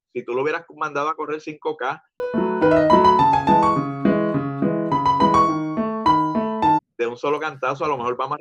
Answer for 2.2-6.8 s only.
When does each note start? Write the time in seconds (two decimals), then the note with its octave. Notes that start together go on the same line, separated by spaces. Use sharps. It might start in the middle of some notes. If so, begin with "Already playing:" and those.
Already playing: B4
2.34 F#3 A3
2.61 D#3 B4
2.71 E5
2.76 D#5
2.90 F#3 A3 B5
3.04 B5
3.19 C#3 A5
3.33 G#5
3.47 E3 G#3 A5
3.63 C#6
3.76 C#3
4.05 E3 G#3
4.34 C#3
4.62 E3 G#3
4.91 C#3 B5
5.06 B5
5.19 E3 G#3 B5
5.34 C#6
5.48 D#3
5.77 A3
6.05 D#3 B5
6.35 A3
6.62 D#3 A5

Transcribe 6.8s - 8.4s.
de un solo cantazo, a lo mejor va más